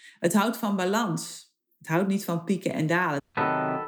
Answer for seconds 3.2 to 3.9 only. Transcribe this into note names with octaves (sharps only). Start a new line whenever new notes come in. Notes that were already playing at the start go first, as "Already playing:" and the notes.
C3 D#3 F#3 B3 A4 B4